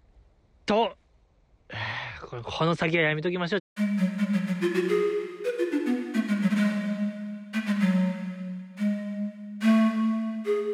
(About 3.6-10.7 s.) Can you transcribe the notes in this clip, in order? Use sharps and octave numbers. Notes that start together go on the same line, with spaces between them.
G#3
F#3
G#3
F#3
F#3
F4
F#4
G#4
B4
F4
D4
B3
A3
G#3
F#3
A3
G#3
A3
G#3
F#3
G#3
A3
G#4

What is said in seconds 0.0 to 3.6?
と、これこの先はやめときましょう。